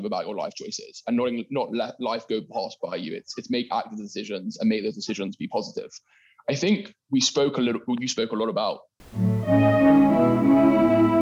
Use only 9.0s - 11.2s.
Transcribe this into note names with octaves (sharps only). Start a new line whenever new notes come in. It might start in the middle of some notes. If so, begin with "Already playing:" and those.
A2 F#3 A3
A2 G#3 C#4 D#5
D#3 G#3 C#4
B2 G#3 B3 E4
C#3 G#3 C#4 E4
A2 G#3 B3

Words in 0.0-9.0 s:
about your life choices and not not let life go past by you. It's it's make active decisions and make those decisions be positive. I think we spoke a little. You spoke a lot about